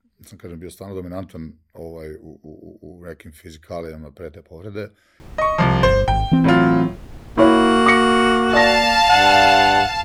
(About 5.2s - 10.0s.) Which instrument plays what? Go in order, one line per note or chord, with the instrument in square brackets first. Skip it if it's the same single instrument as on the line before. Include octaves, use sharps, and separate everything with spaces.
[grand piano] D#5 C#6
C2 F3
[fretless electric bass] G1 [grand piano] C5
[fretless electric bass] G#1 [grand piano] G5
[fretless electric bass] E3 C4
[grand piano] A2 F#3 F4
[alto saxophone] A#3 [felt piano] E4 C#5 [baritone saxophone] F#4
[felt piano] D6 A#6 C#7
[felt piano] D5 A#6 [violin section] F5 A5
[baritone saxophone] G2 [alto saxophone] F#5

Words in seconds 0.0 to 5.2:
sam, kažem, bio stvarno dominantan ovaj, u, u, u nekim fizikalijama pre te povrede